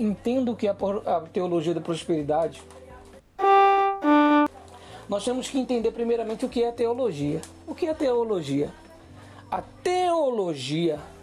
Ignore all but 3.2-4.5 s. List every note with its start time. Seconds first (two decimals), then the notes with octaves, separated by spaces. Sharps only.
3.42 G4
4.04 D4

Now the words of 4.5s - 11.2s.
nós temos que entender primeiramente o que é teologia. O que é teologia? A teologia